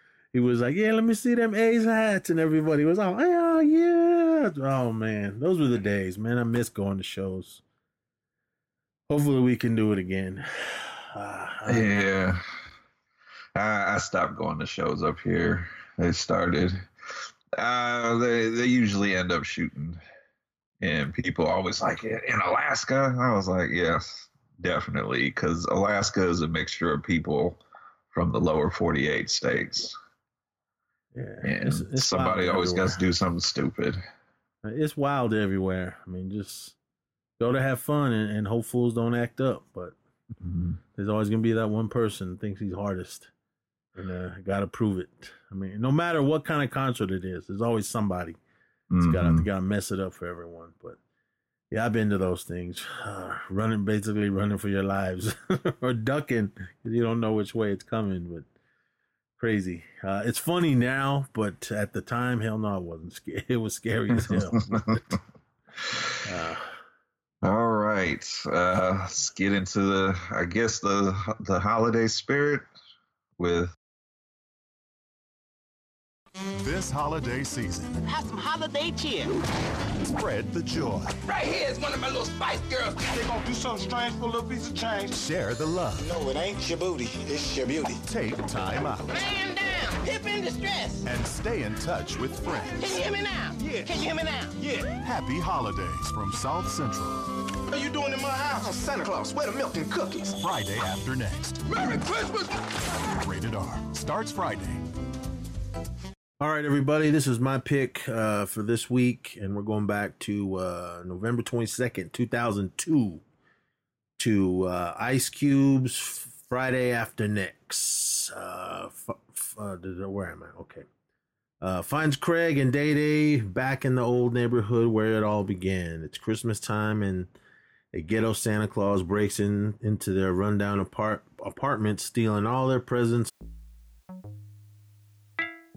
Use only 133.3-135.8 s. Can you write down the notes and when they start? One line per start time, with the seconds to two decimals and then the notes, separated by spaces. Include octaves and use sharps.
133.41 A1
134.09 F#3
134.24 G#2
135.39 E4 F5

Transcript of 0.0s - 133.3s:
He was like, "Yeah, let me see them A's hats," and everybody was all, "Oh yeah!" Oh man, those were the days, man. I miss going to shows. Hopefully, we can do it again. I- Yeah. I, I stopped going to shows up here. They started. Uh, they they usually end up shooting, and people always like it in Alaska. I was like, yes, definitely, because Alaska is a mixture of people from the lower forty-eight states, yeah, and it's- it's somebody always got to do something stupid. It's wild everywhere. I mean, just go to have fun, and, and hope fools don't act up. But there's always gonna be that one person thinks he's hardest, and uh, got to prove it. I mean, no matter what kind of concert it is, there's always somebody that's got Mhm. to got to mess it up for everyone. But yeah, I've been to those things, uh, running basically running for your lives or ducking because you don't know which way it's coming. But crazy. Uh, it's funny now, but at the time, hell no, it wasn't. It was scary as hell. uh, All right, uh, let's get into the, I guess the the holiday spirit with This holiday season, Have some holiday cheer. spread the joy, Right here is one of my little Spice Girls. They gonna do something strange for a little piece of change. share the love, No, it ain't your booty. It's your beauty. take time out, Man down. Hip in distress. and stay in touch with friends. Can you hear me now? Yeah. Can you hear me now? Yeah. Happy holidays from South Central. What are you doing in my house? I'm Santa Claus. Where the milk and cookies? Friday after next. Merry Christmas! Rated R. Starts Friday. All right, everybody, this is my pick uh, for this week, and we're going back to uh, November 22nd, 2002, to uh, Ice Cube's Friday After Next. Uh, f- f- uh, where am I? Okay. Uh, finds Craig and Day Day back in the old neighborhood where it all began. It's Christmas time, and a ghetto Santa Claus breaks in into their rundown apart apartment, stealing all their presents